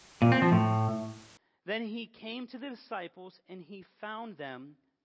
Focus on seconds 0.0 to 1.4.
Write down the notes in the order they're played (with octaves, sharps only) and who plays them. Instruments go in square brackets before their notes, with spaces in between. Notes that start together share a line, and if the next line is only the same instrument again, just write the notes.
[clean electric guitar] A#2
C4
F3
A2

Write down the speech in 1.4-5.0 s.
Then he came to the disciples and he found them